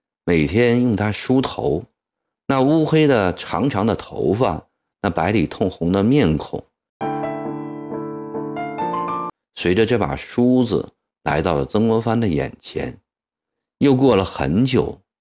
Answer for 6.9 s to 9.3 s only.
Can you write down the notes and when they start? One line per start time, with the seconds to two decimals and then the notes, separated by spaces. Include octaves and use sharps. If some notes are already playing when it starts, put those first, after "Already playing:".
7.01 D3 A3 E4 G5
7.23 E5
7.45 D3 A3 E4
7.90 D3 A3 E4
8.34 D3 A3 E4
8.56 F5
8.78 F3 A#3 D4 A5
8.93 C6
9.08 D6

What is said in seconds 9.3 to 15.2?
随着这把梳子来到了曾国藩的眼前。又过了很久